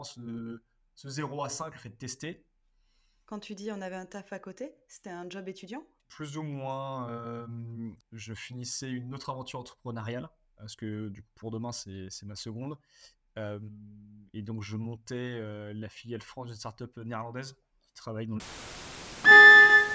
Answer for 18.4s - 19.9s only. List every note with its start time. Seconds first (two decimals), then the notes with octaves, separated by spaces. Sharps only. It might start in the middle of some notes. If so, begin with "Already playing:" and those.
19.26 G#4 A6